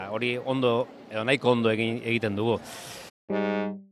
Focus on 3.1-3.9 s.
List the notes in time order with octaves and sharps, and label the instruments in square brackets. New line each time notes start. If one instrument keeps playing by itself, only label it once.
[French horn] G#2 [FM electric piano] G3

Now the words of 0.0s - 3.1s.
hori ondo, edo nahiko ondo egiten dugu.